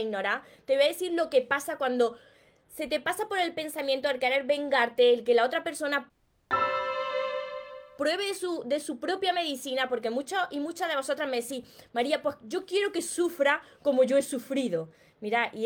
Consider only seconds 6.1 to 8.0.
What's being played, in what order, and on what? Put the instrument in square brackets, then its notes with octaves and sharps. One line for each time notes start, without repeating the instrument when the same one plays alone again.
[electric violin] C5 D5 [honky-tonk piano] B5 E6 A6